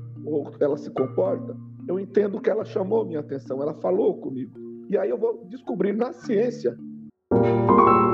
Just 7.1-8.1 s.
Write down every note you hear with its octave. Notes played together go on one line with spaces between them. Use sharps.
A#2 G3 A#3
A#2 G3 A#3 C6
C#6
E6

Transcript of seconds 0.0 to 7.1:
ou ela se comporta, eu entendo que ela chamou minha atenção, ela falou comigo. E aí eu vou descobrir na ciência